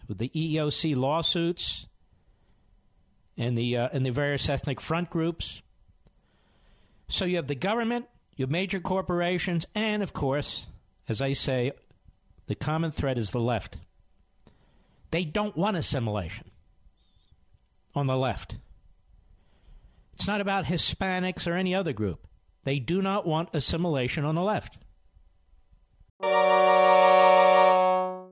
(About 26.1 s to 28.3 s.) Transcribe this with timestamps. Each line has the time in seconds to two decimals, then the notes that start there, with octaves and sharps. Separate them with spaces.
26.23 F#3 A#4 D5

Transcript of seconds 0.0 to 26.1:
with the EEOC lawsuits, and the uh, and the various ethnic front groups. So you have the government, you have major corporations, and of course, as I say, the common thread is the left. They don't want assimilation on the left. It's not about Hispanics or any other group. They do not want assimilation on the left.